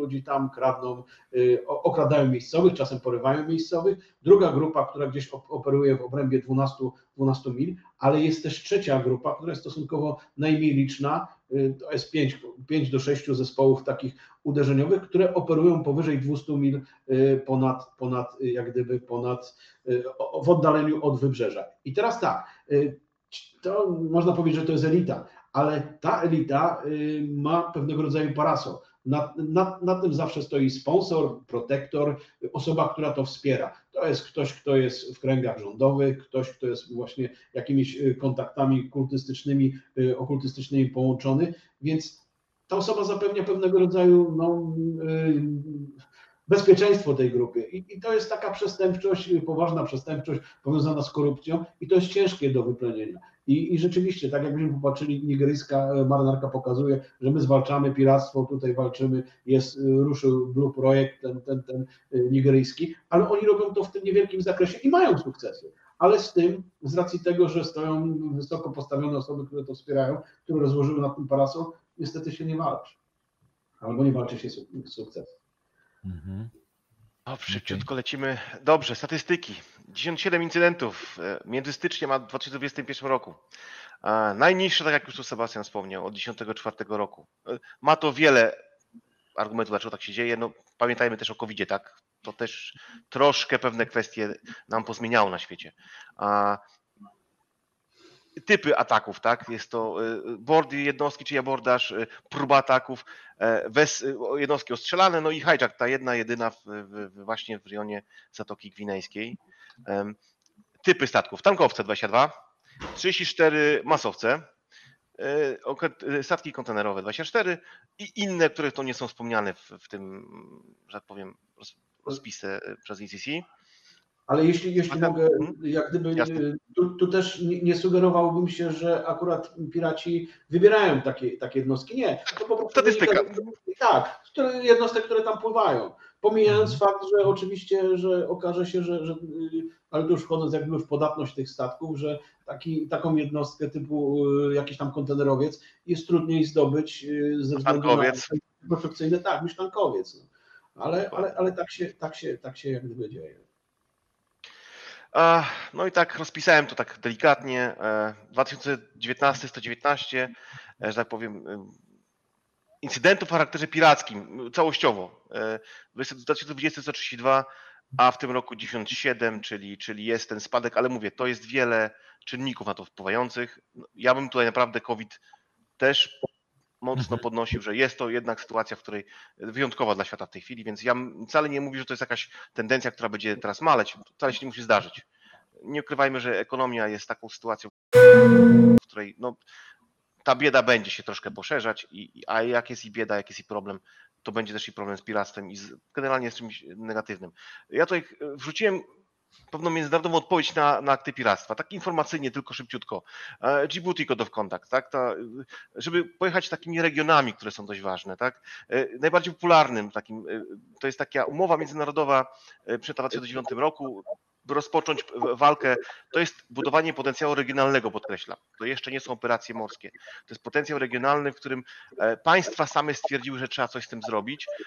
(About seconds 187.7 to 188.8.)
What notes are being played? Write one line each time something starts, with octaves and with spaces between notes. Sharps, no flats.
B2 B4
A#3
F#3
B2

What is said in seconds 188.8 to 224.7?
w której no, ta bieda będzie się troszkę poszerzać, i, a jak jest i bieda, jak jest i problem, to będzie też i problem z piractwem i z, generalnie z czymś negatywnym. Ja tutaj wrzuciłem pewną międzynarodową odpowiedź na, na akty piractwa, tak informacyjnie, tylko szybciutko. E, Djibouti Code of Contact, tak, ta, żeby pojechać takimi regionami, które są dość ważne, tak. E, najbardziej popularnym takim, e, to jest taka umowa międzynarodowa przed 2009 roku, rozpocząć walkę, to jest budowanie potencjału regionalnego, podkreślam. To jeszcze nie są operacje morskie. To jest potencjał regionalny, w którym państwa same stwierdziły, że trzeba coś z tym zrobić.